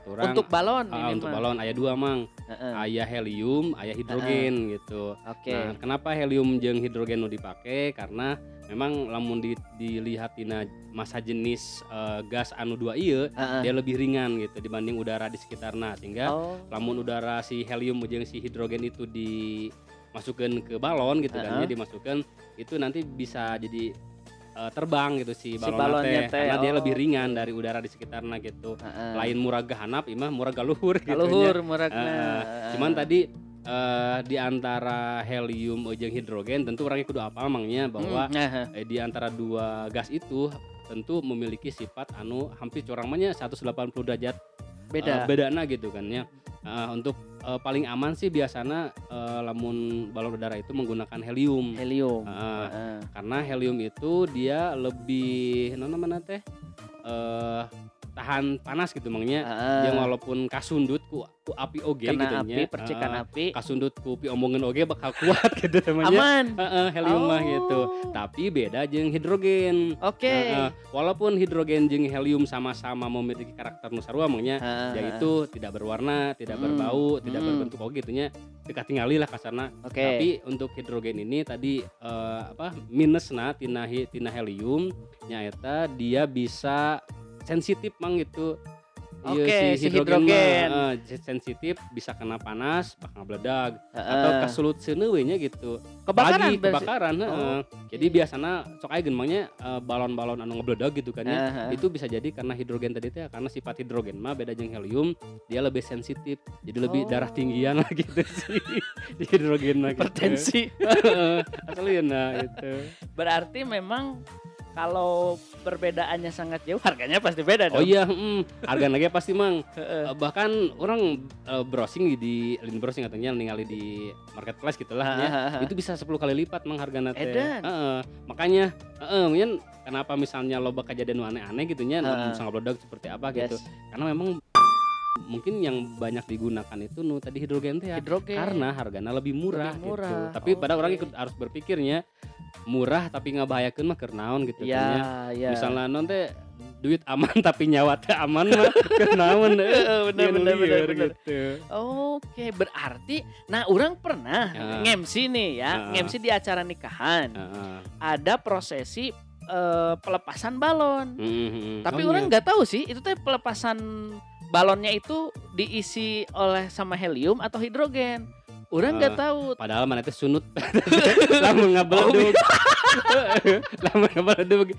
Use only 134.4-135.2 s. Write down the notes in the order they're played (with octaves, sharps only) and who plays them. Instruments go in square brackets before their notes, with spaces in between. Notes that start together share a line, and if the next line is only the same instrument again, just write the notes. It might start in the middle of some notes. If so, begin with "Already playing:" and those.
[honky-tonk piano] D6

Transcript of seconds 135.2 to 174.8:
mungkin yang banyak digunakan itu nu tadi hidrogen teh ya. Hidrogen. Karena harganya lebih murah, Lebih murah. gitu. Tapi pada Oke. orang ikut harus berpikirnya murah tapi ngabahayakeun mah keur naon gitu ya. Ya, ya. Misalnya non teh duit aman tapi nyawa teh aman mah Heeh, bener, bener, bener, liar bener. gitu. Oke, berarti nah orang pernah Ya. ngemsi nih ya, Ya. ngemsi di acara nikahan. Heeh. Ada prosesi eh, pelepasan balon. Mm-mm. Tapi Oh, orang iya. nggak tahu sih itu teh pelepasan balonnya itu diisi oleh sama helium atau hidrogen. Orang nggak Ah, tahu. Padahal mana teh sunut. lamun ngabeledug. Lamun ngabeledug